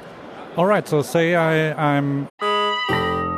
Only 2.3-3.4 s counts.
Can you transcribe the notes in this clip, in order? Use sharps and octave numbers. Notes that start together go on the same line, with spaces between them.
G#3 B5 D#6
F1 G4 A4 A#6